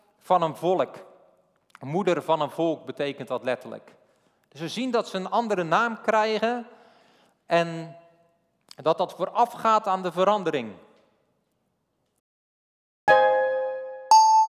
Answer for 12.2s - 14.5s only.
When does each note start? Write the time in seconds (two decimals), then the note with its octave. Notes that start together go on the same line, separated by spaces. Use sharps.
13.08 C5 D#5 G#5
14.11 A5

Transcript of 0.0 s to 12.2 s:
van een volk. Moeder van een volk betekent dat letterlijk. Dus we zien dat ze een andere naam krijgen. En dat dat voorafgaat aan de verandering.